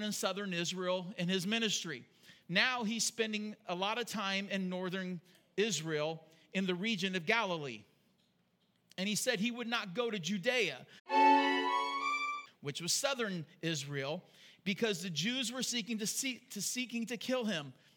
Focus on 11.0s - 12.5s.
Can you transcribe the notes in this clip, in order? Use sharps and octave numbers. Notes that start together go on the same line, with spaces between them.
C#4 F#4 A4 A5
B5
C#6
D6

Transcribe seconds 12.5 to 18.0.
which was southern Israel, because the Jews were seeking to, see, to seeking to kill him.